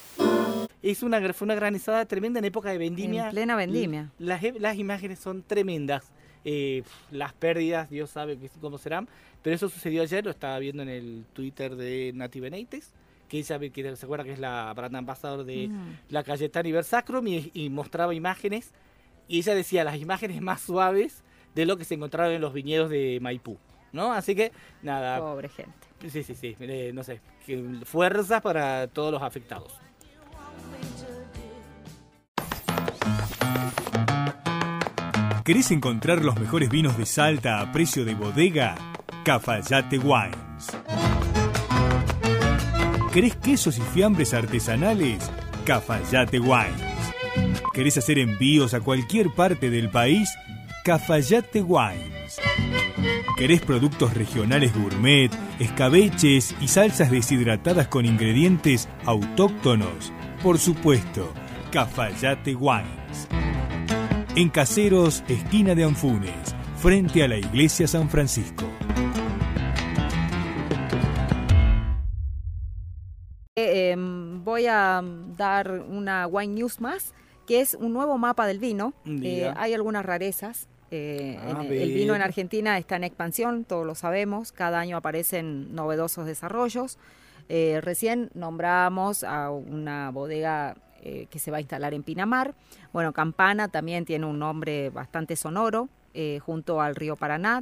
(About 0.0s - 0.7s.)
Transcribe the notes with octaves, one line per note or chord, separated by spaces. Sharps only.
A2 G3 A#3 D4 F4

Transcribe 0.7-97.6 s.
Es una, fue una granizada tremenda en época de vendimia. En plena vendimia. Las, las imágenes son tremendas. Eh, las pérdidas, Dios sabe cómo serán. Pero eso sucedió ayer, lo estaba viendo en el Twitter de Nati Benítez que ella que se acuerda que es la brand ambassador de la Cayetana y Versacrum y mostraba imágenes y ella decía las imágenes más suaves de lo que se encontraron en los viñedos de Maipú, ¿no? Así que, nada. Pobre gente. Sí, sí, sí, eh, no sé, fuerzas para todos los afectados. ¿Querés encontrar los mejores vinos de Salta a precio de bodega? Cafayate Wines. ¿Querés quesos y fiambres artesanales? Cafayate Wines. ¿Querés hacer envíos a cualquier parte del país? Cafayate Wines querés productos regionales gourmet, escabeches y salsas deshidratadas con ingredientes autóctonos, por supuesto, Cafayate Wines. En Caseros, esquina de Anfunes, frente a la iglesia San Francisco. Eh, em, voy a dar una wine news más, que es un nuevo mapa del vino. Eh, hay algunas rarezas eh, A en- el vino en. Argentina está en expansión, todos lo sabemos. Cada año aparecen novedosos desarrollos. Eh, recién nombramos a una bodega eh, que se va a instalar en Pinamar. Bueno, Campana también tiene un nombre bastante sonoro, junto al río Paraná,